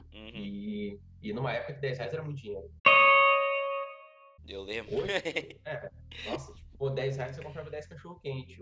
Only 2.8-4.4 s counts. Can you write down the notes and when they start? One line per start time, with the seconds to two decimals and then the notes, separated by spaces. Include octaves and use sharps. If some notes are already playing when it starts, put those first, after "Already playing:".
2.86 C#5 D#5